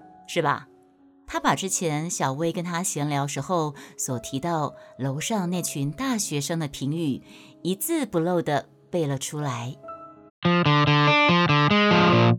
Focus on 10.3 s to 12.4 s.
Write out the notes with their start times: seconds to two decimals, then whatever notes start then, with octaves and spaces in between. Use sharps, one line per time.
10.45 F3
10.66 D3
10.87 D3
11.07 D4
11.29 F3
11.49 D3
11.71 G#3
11.91 F3
12.12 A#2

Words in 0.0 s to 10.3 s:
是吧？他把之前小薇跟他闲聊时候所提到楼上那群大学生的评语，一字不漏地背了出来。